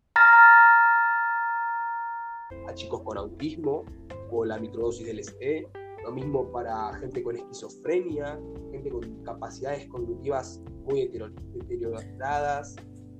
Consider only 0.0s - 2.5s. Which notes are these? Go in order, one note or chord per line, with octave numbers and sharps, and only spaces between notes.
A#5 F6 A6 A#6